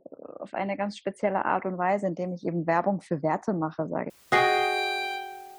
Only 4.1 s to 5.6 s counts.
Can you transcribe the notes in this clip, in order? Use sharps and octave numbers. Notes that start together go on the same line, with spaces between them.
F#4 G#4 D#5 G5 D#6 A#6 C7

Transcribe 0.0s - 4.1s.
auf eine ganz spezielle Art und Weise, indem ich eben Werbung für Werte mache, sage